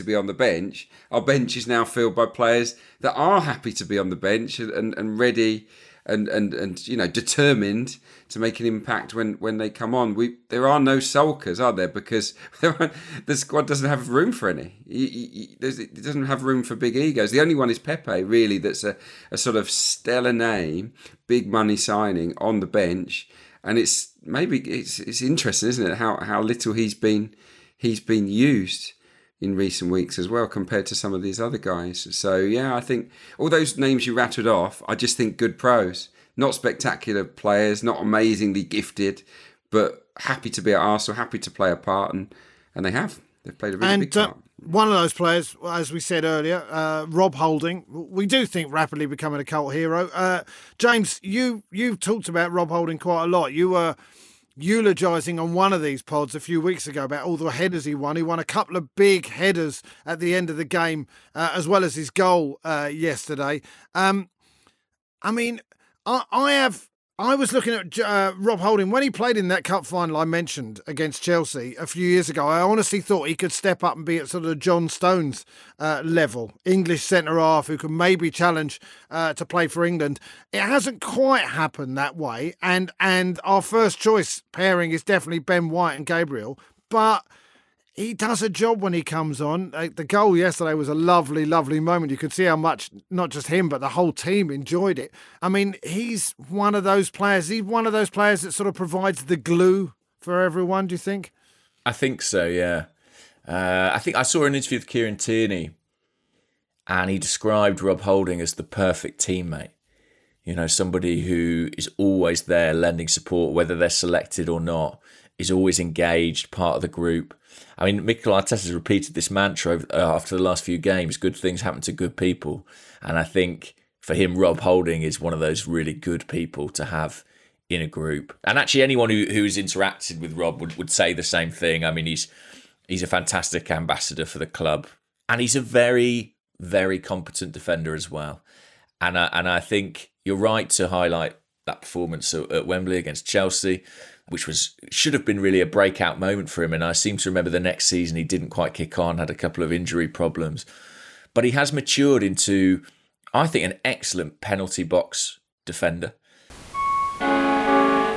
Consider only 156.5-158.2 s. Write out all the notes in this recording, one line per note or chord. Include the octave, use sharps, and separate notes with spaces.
C#6
A3 C#4 F4 G#4 F#5
C#4 G4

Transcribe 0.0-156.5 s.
be on the bench. Our bench is now filled by players that are happy to be on the bench and, and ready and, and, and you know determined to make an impact when, when they come on. We there are no sulkers, are there? Because the squad doesn't have room for any. it doesn't have room for big egos. The only one is Pepe, really. That's a, a sort of stellar name, big money signing on the bench, and it's maybe it's it's interesting, isn't it? How how little he's been he's been used in recent weeks as well compared to some of these other guys. So yeah, I think all those names you rattled off, I just think good pros, not spectacular players, not amazingly gifted, but happy to be at Arsenal, happy to play a part, and and they have. They've played a really and, big uh, part. Uh, one of those players, as we said earlier, uh, Rob Holding, we do think rapidly becoming a cult hero. Uh, James, you you've talked about Rob Holding quite a lot. You were eulogising on one of these pods a few weeks ago about all the headers he won. He won a couple of big headers at the end of the game, uh, as well as his goal uh, yesterday. Um, I mean, I, I have I was looking at uh, Rob Holding when he played in that cup final I mentioned against Chelsea a few years ago. I honestly thought he could step up and be at sort of John Stones uh, level, English centre half who can maybe challenge uh, to play for England. It hasn't quite happened that way, and and our first choice pairing is definitely Ben White and Gabriel, but he does a job when he comes on. The goal yesterday was a lovely, lovely moment. You could see how much not just him but the whole team enjoyed it. I mean, he's one of those players. He's one of those players that sort of provides the glue for everyone. Do you think? I think so. Yeah. Uh, I think I saw an interview with Kieran Tierney, and he described Rob Holding as the perfect teammate. You know, somebody who is always there lending support, whether they're selected or not, is always engaged, part of the group. I mean, Mikel Arteta has repeated this mantra uh, after the last few games good things happen to good people. And I think for him, Rob Holding is one of those really good people to have in a group. And actually, anyone who, who's interacted with Rob would, would say the same thing. I mean, he's he's a fantastic ambassador for the club, and he's a very, very competent defender as well. And I, and I think you're right to highlight that performance at, Wembley against Chelsea which was should have been really a breakout moment for him. And I seem to remember the next season he didn't quite kick on, had a couple of injury problems, but he has matured into, I think, an excellent penalty box defender.